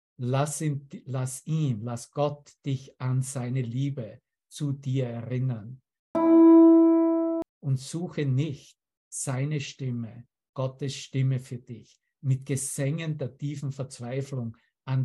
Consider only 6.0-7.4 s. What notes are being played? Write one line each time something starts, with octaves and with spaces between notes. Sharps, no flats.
E4